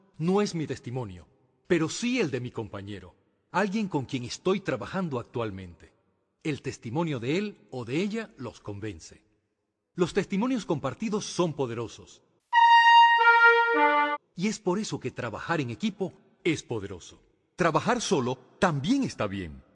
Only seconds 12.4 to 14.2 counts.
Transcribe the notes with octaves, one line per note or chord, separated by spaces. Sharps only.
A#5
A#4
D4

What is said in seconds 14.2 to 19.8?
y es por eso que trabajar en equipo es poderoso. Trabajar solo también está bien.